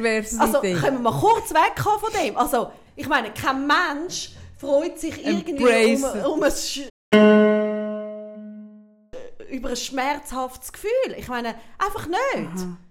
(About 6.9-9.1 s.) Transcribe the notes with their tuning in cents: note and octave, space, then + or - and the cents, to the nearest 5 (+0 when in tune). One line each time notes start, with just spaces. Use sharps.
G#3 +35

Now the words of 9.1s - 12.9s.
über ein schmerzhaftes Gefühl. Ich meine, einfach nicht.